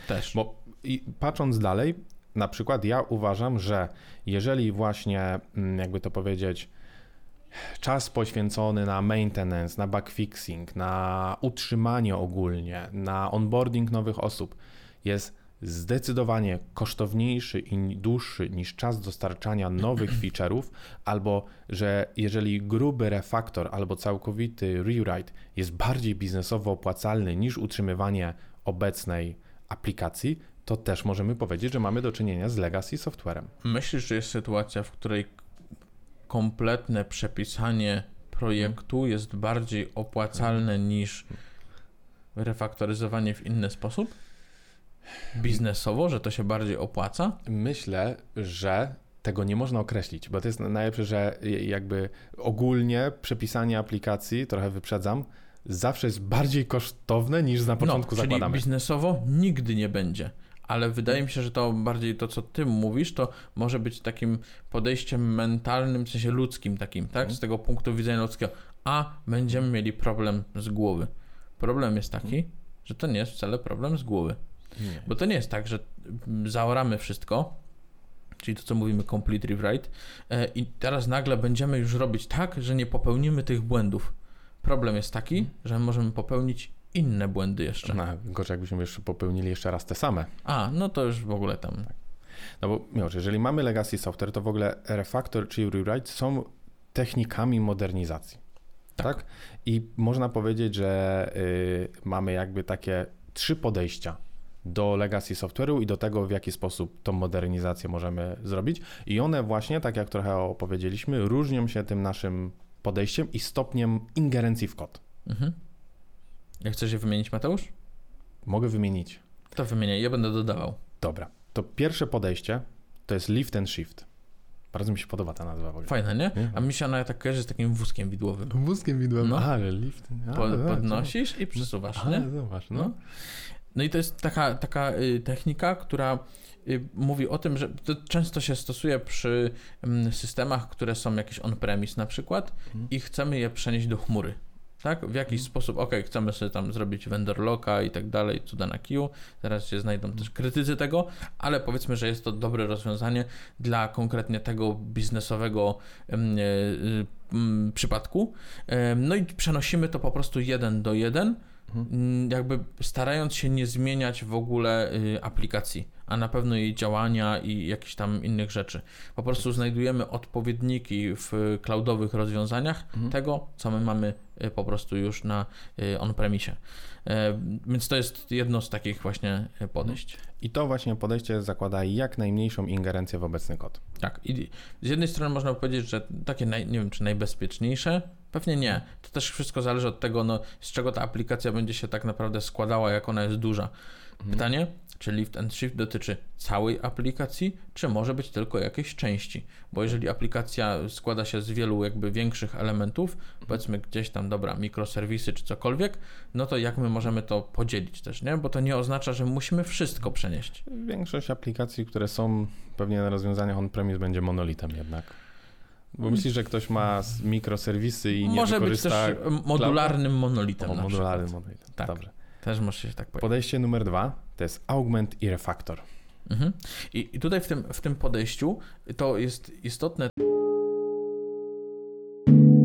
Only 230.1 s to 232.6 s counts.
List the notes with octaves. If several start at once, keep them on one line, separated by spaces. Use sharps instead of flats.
D4 G#4
D3 A3 B3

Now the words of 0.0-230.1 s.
też. Bo i patrząc dalej, na przykład ja uważam, że jeżeli właśnie, mm, jakby to powiedzieć, czas poświęcony na maintenance, na backfixing, na utrzymanie ogólnie, na onboarding nowych osób jest zdecydowanie kosztowniejszy i dłuższy niż czas dostarczania nowych feature'ów, albo że jeżeli gruby refaktor albo całkowity rewrite jest bardziej biznesowo opłacalny niż utrzymywanie obecnej aplikacji, to też możemy powiedzieć, że mamy do czynienia z legacy softwarem. Myślisz, że jest sytuacja, w której kompletne przepisanie projektu jest bardziej opłacalne niż refaktoryzowanie w inny sposób? Biznesowo, że to się bardziej opłaca? Myślę, że tego nie można określić, bo to jest najlepsze, że jakby ogólnie przepisanie aplikacji, trochę wyprzedzam, zawsze jest bardziej kosztowne niż na początku no, czyli zakładamy. biznesowo nigdy nie będzie. Ale wydaje mi się, że to bardziej to, co ty mówisz, to może być takim podejściem mentalnym, w sensie ludzkim takim, tak? Mhm. Z tego punktu widzenia ludzkiego. A będziemy mieli problem z głowy. Problem jest taki, że to nie jest wcale problem z głowy. Nie. Bo to nie jest tak, że mm, zaoramy wszystko, czyli to, co mówimy complete rewrite, e, i teraz nagle będziemy już robić tak, że nie popełnimy tych błędów. Problem jest taki, że możemy popełnić inne błędy jeszcze. No, gorzej jakbyśmy jeszcze popełnili jeszcze raz te same. A, no to już w ogóle tam. No bo Miłosz, jeżeli mamy legacy software, to w ogóle refactor czy rewrite są technikami modernizacji. Tak. I można powiedzieć, że y, mamy jakby takie trzy podejścia do legacy software'u i do tego, w jaki sposób tą modernizację możemy zrobić. I one właśnie, tak jak trochę opowiedzieliśmy, różnią się tym naszym podejściem i stopniem ingerencji w kod. Mhm. Jak chcesz je wymienić, Mateusz? Mogę wymienić. To wymieniaj, ja będę dodawał. Dobra. To pierwsze podejście to jest lift and shift. Bardzo mi się podoba ta nazwa w ogóle. Fajna, nie? Nie? A mi się ona tak kojarzy z takim wózkiem widłowym. Wózkiem widłem. No. No. Ale lift. A, Po, no, podnosisz i przesuwasz, Ale nie? zobacz, no. No. No i to jest taka, taka y, technika, która y, mówi o tym, że to często się stosuje przy mm, systemach, które są jakieś on-premise na przykład Mhm. i chcemy je przenieść do chmury. Tak? W jakiś sposób, ok, chcemy sobie tam zrobić vendor locka i tak dalej, cuda na kiju. Teraz się znajdą też krytycy tego, ale powiedzmy, że jest to dobre rozwiązanie dla konkretnie tego biznesowego em, e, y, mm, przypadku. Em, No i przenosimy to po prostu jeden do jeden, mm, jakby starając się nie zmieniać w ogóle y, aplikacji, a na pewno jej działania i jakichś tam innych rzeczy. Po prostu znajdujemy odpowiedniki w cloudowych rozwiązaniach tego, co my mamy y, po prostu już na y, on-premisie. Więc to jest jedno z takich właśnie podejść. I to właśnie podejście zakłada jak najmniejszą ingerencję w obecny kod. Tak, i z jednej strony można powiedzieć, że takie, naj, nie wiem, czy najbezpieczniejsze, pewnie nie. To też wszystko zależy od tego, no, z czego ta aplikacja będzie się tak naprawdę składała, jak ona jest duża. Pytanie, czy lift and shift dotyczy całej aplikacji, czy może być tylko jakiejś części? Bo jeżeli aplikacja składa się z wielu jakby większych elementów, powiedzmy gdzieś tam, dobra, mikroserwisy czy cokolwiek, no to jak my możemy to podzielić też, nie? Bo to nie oznacza, że musimy wszystko przenieść. Większość aplikacji, które są pewnie na rozwiązaniach on-premise będzie monolitem jednak. Bo myślisz, że ktoś ma mikroserwisy i nie Może być też modularnym monolitem O, modularnym monolitem. Tak. Dobrze. Też może się tak powiedzieć. Podejście numer dwa to jest augment i refactor. Mhm. I, I tutaj w tym, w tym podejściu to jest istotne